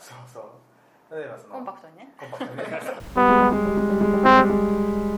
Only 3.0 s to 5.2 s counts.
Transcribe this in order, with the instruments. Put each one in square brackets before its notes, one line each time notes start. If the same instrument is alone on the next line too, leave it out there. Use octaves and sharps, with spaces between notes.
[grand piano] G3 [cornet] B3
[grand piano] G#3
G3
G#3
G3
G#3
G3
G#3
G3
[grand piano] G#3 [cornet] C4
[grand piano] G3
G#3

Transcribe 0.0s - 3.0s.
そうそう。例えばそのコンパクトにね。コンパクトにね。